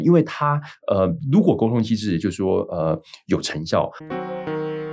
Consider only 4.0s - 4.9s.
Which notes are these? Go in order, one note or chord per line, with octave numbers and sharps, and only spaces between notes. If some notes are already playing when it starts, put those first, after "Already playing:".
Already playing: D#3
F#3 C4 F#4 C5
C5
D#3 A#4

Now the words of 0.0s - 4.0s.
因为它呃，如果沟通机制是，就是说，呃，有成效。